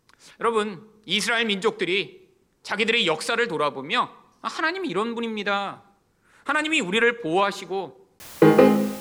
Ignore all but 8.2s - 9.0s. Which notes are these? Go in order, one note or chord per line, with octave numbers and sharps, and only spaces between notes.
D#3 G#3
G#3 C4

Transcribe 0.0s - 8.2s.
여러분, 이스라엘 민족들이 자기들의 역사를 돌아보며 하나님이 이런 분입니다. 하나님이 우리를 보호하시고